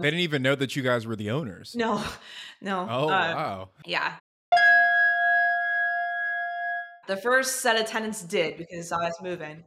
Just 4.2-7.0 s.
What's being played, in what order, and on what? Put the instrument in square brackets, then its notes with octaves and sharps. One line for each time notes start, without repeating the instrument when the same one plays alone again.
[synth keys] F5 G#6